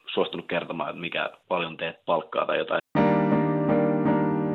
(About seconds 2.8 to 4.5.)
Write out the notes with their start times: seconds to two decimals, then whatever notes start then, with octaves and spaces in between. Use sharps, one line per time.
2.95 D#3 G3 A#3 D4
3.31 D#3 G3 A#3 D4
3.69 D#3 G3 A#3 D4
4.05 D#3 G3 A#3 D4